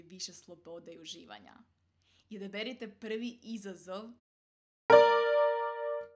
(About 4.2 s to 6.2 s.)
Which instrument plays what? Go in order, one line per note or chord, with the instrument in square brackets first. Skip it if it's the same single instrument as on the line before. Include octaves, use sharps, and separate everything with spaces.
[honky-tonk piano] A#4 D5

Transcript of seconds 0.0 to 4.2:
više slobode i uživanja. I odaberite prvi izazov